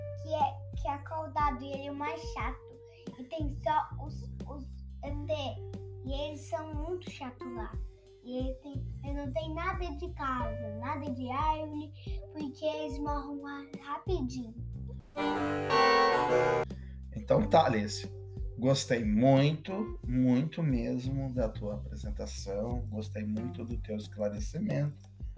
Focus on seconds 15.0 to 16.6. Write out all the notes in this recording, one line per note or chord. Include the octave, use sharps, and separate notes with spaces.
A#2 D3 G3 D4
G2 D3
A3 B3 C4 G4 A#4 C#5
B2 D3
D#2 B2